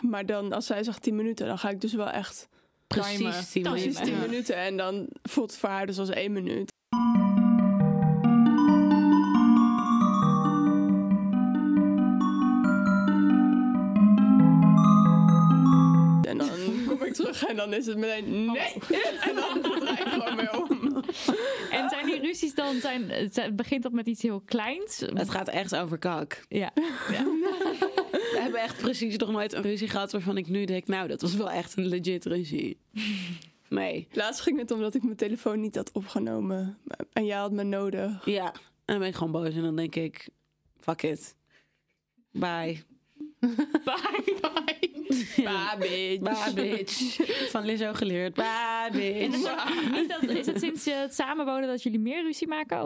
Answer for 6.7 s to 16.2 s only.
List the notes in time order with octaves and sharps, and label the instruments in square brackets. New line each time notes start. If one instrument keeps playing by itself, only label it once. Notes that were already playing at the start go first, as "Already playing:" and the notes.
[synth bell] A#3 B5
G3
A#3
G3
D#3
D#3
A#3
D4
B5
G3 A#5
D4 A5
D4 B5
B5
A#3 C6
A#3 C#6
A#3 D6
C#6
D6
G3 D#6
C#6
D#3 D6
D4 D6
G3
G3
G3
B3
D4
G3
B3
D4 C#6
B3
G3 F6
G3 E6
D4
B3
B3
G3
G#3
C4
E3
G#3
D6
G#3 D#6
E3
E3 D#6
C4
C#6
E3 D6
E3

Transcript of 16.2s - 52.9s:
En dan kom ik terug en dan is het meteen nee. En dan draai ik gewoon weer om. En zijn die ruzies dan, zijn, het begint dat met iets heel kleins? Het gaat echt over kak. Ja. We hebben echt precies nog nooit een ruzie gehad waarvan ik nu denk, nou, dat was wel echt een legit ruzie. Nee. Laatst ging het omdat ik mijn telefoon niet had opgenomen. En jij had me nodig. Ja, en dan ben ik gewoon boos en dan denk ik, fuck it. Bye. Bye, bye. Bah, bitch. Bye, bitch. Van Lizzo geleerd. Bye, bitch. Niet dat, is het sinds je het samenwonen dat jullie meer ruzie maken?